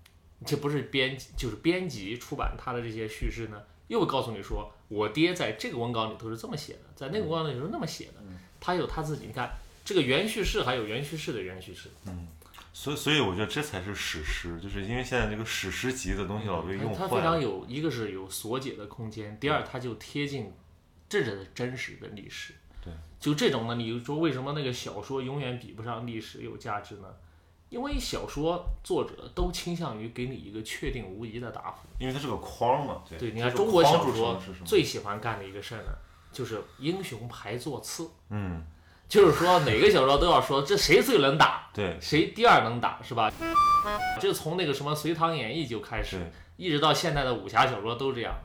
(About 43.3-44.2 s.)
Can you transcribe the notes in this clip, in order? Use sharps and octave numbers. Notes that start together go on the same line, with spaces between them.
E4
D6
G#3
F#5